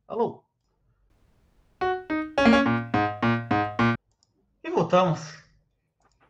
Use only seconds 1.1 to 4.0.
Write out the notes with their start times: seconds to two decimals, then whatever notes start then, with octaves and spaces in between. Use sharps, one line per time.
1.81 F#4
2.10 D#4
2.38 C#4
2.45 A#3
2.53 C#4
2.66 A#2
2.94 G#2
3.23 A#2
3.51 G#2
3.79 A#2